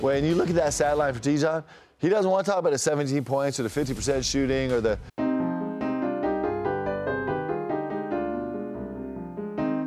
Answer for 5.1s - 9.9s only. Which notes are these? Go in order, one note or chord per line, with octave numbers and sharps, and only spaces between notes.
C3 C4 D#4
F3
G#3
C3 C4 D#4
G3 D4 F4
C2 D#4 G4
G2 F4 G#4
D3 G4 B4
G1 B4 D5
C3 G#4 C5
D#3 G4 B4
G3 F4 G#4
D3 D#4 G4
G#3 D#4 G4
D2 D4 F4
B2
G#3
C2
C3
F3
G#3
D#3 C4 D#4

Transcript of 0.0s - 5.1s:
When you look at that stat line for Te'Jon, he doesn't want to talk about the 17 points or the 50% shooting or the